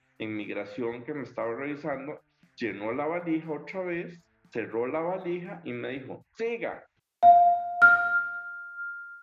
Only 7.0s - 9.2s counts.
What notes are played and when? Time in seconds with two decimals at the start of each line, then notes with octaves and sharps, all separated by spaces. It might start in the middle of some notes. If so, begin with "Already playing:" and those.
7.23 F5
7.82 F6